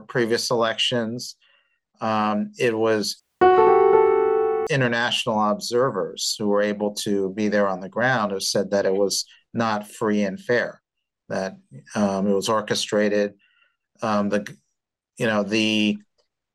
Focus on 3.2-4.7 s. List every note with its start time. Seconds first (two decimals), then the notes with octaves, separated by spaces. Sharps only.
3.41 F#4
3.58 A4
3.67 G4
3.93 A4